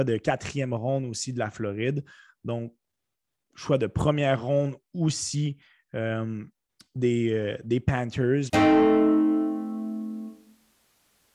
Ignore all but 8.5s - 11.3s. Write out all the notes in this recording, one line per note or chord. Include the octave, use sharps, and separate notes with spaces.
A3 C4 D#4